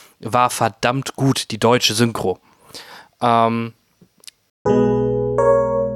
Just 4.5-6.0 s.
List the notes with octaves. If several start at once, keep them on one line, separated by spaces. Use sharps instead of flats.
B1 B2 G#3 G#4 B4
A#4 C#5